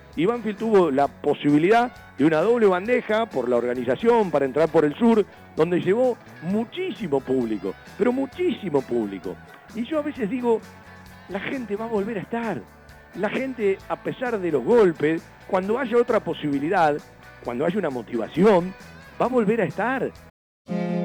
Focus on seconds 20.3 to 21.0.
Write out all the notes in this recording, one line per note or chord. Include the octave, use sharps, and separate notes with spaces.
F3 G#3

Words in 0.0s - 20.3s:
Y tuvo la posibilidad de una doble bandeja por la organización para entrar por el sur, donde llevó muchísimo público, pero muchísimo público. Y yo a veces digo, la gente va a volver a estar la gente, a pesar de los golpes, cuando haya otra posibilidad, cuando haya una motivación, va a volver a estar.